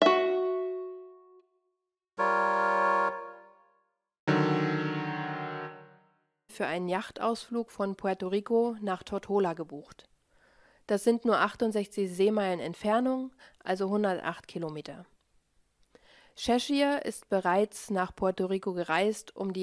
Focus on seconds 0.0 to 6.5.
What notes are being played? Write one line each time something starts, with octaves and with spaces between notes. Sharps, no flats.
F#4 E5
G3 F4 A#4 C#5
D3 D#3 F#3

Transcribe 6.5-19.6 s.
für einen Yachtausflug von Puerto Rico nach Tortola gebucht. Das sind nur 68 Seemeilen Entfernung, also 108 Kilometer. Cheshire ist bereits nach Puerto Rico gereist, um die